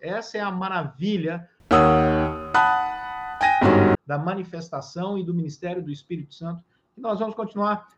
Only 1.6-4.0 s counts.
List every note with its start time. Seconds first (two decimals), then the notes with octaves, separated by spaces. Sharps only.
1.71 D#2 D#3 C#5 F#5 D#6 E6
2.54 F#5 A5 B5 D#6 F#6
3.41 G5 G#5 A#6 D#7
3.61 G1 G#2 G3 C#4 F#4